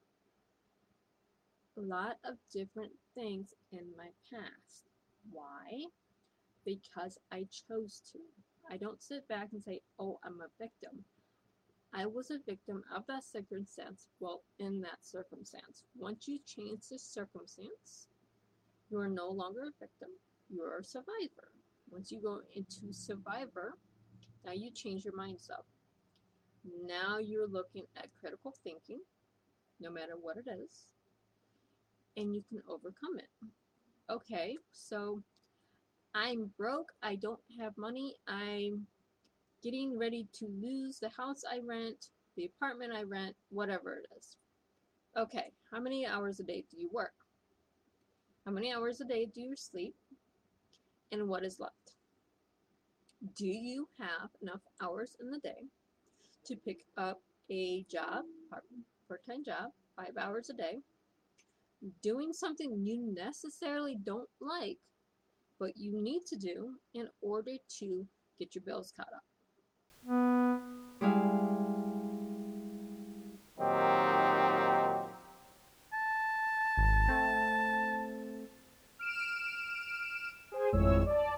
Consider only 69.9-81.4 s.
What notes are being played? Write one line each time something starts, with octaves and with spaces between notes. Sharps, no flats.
B3
G3 G#3 E4 F5
A#2 D#3 F#3 C4 D#4 G4
A5
G#1
A3 C4
F6 D7 E7
G#4 C5 G#5
G#1 F2 A2 G#3 C#5 E6
D5 A5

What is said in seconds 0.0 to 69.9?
a lot of different things in my past. Why? Because I chose to. I don't sit back and say, oh, I'm a victim. I was a victim of that circumstance. Well, in that circumstance. Once you change the circumstance, you are no longer a victim. You are a survivor. Once you go into survivor, now you change your mindset. Now you're looking at critical thinking, no matter what it is, and you can overcome it. Okay, so I'm broke, I don't have money, I'm getting ready to lose the house I rent, the apartment I rent, whatever it is. Okay, how many hours a day do you work? How many hours a day do you sleep? And what is left? Do you have enough hours in the day to pick up a job, part-time job, five hours a day, doing something you necessarily don't like, but you need to do in order to get your bills caught up.